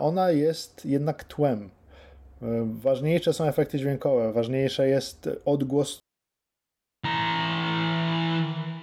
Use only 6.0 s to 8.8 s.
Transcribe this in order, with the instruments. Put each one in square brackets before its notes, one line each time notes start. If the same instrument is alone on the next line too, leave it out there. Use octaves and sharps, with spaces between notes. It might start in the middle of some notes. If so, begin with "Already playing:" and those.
[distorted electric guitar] E3 A#5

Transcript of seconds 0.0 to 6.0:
ona jest jednak tłem. Ważniejsze są efekty dźwiękowe, ważniejsze jest odgłos